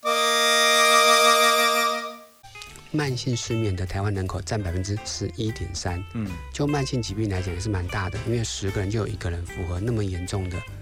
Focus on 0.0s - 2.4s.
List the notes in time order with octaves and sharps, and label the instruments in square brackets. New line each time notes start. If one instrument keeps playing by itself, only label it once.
[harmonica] A#3 D#5 D6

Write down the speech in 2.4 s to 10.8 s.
慢性失眠的台湾人口占百分之十一点三，嗯，就慢性疾病来讲也是蛮大的，因为十个人就有一个人符合那么严重的